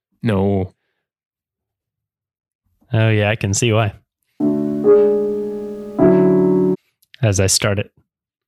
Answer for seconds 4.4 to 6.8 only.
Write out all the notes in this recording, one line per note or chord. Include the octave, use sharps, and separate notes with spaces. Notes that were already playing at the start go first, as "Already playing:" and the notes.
Already playing: D3 A3 D4 F#4
G#3 D4 G#4 D5
D3 F#3 C#4 E4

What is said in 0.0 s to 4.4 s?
No. Oh yeah, I can see why.